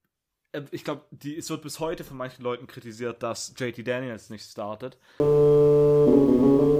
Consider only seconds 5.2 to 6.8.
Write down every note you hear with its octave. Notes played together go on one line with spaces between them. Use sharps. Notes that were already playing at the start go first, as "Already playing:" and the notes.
Already playing: D3
B2
C#3
B2
B2
C#3
D3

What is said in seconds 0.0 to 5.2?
äh, ich glaube, es wird bis heute von manchen Leuten kritisiert, dass JT Daniels nicht startet.